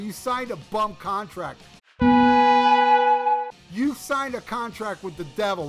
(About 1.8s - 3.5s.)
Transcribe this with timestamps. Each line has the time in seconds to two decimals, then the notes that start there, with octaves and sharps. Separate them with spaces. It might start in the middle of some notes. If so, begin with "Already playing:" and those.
2.02 B3 B4 G#5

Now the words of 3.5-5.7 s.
You signed a contract with the devil.